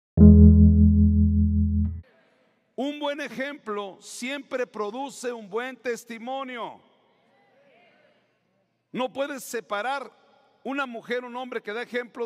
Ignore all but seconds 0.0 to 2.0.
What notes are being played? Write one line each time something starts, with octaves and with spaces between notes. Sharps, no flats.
E2 G#3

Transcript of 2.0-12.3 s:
Un buen ejemplo siempre produce un buen testimonio. No puedes separar una mujer, un hombre que da ejemplo